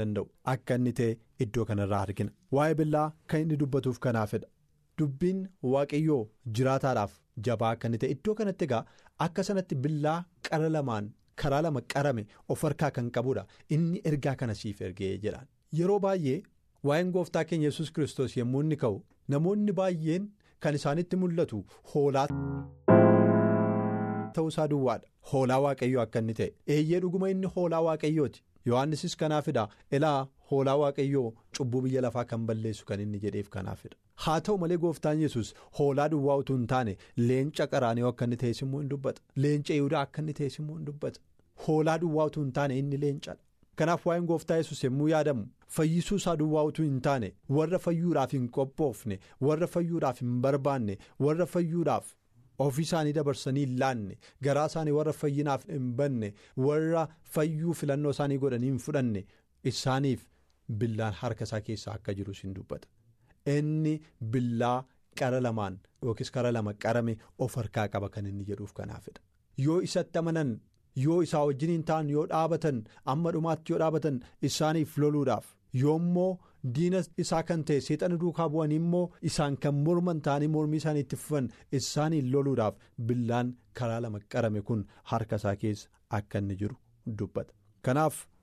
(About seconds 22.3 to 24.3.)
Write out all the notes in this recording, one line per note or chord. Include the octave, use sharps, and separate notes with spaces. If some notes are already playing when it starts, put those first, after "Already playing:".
Already playing: E2 C#3
A2 F3 G#3 C4 E4